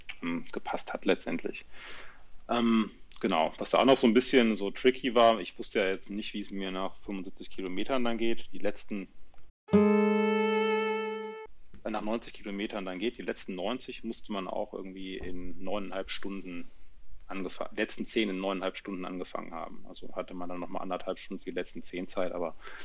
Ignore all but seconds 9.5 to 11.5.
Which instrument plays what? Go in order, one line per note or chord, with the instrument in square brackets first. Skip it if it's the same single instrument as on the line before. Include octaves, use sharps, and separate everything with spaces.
[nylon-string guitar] G#3 [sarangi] A4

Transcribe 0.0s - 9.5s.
ähm, gepasst hat letztendlich. Ähm, Genau, was da auch noch so ein bisschen so tricky war, ich wusste ja jetzt nicht, wie es mir nach 75 Kilometern dann geht. Die letzten,